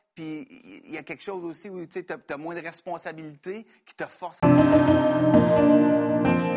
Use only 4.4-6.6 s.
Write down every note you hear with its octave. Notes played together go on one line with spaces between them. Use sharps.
C3 F3 D4
D#4
D#4
D#4
A#2 F3 D#4
D4
A#2 F3 C4